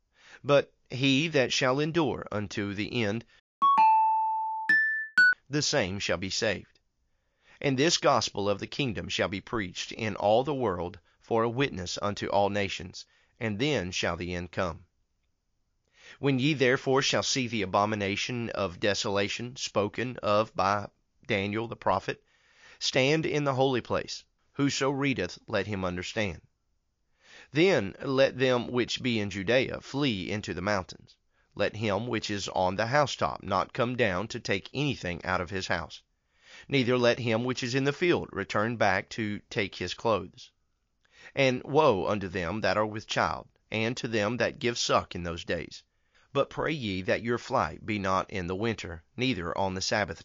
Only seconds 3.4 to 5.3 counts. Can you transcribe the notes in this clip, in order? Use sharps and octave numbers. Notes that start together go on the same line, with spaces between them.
C#6
A5
A6
F#6